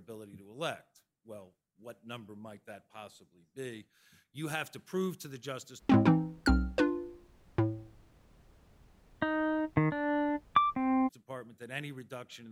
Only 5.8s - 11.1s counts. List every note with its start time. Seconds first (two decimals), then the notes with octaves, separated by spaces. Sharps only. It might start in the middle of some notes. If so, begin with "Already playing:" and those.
5.89 A2 G#3 C4
6.05 E3 C4 D#4
6.46 B1 C4 F6
6.78 D4 F4 B4
7.58 A2
9.22 D#4
9.77 D#3
9.92 D4
10.56 D6
10.76 C4